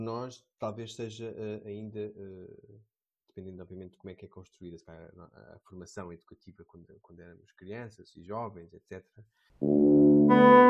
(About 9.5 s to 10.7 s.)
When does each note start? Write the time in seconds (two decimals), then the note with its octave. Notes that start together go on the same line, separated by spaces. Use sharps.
9.62 D2
10.30 B3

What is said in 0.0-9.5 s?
nós talvez seja uh, ainda dependendo obviamente de como é que é construída a, a formação educativa quando, quando, éramos crianças e jovens, etc., uh,